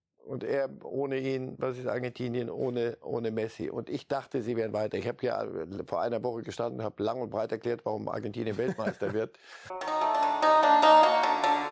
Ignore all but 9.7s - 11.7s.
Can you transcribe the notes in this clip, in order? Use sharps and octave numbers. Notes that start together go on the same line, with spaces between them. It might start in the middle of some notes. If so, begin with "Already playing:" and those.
Already playing: F#3
D#3
D#4
A3
D4
D#3
C3 D#4
A#3 D4
A#3 D#4
A#3 F#4
D3
D3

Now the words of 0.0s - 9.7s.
und er ohne ihn, was ist Argentinien ohne, ohne Messi? Und ich dachte, sie wären weiter. Ich habe ja vor einer Woche gestanden, habe lang und breit erklärt, warum Argentinien Weltmeister wird.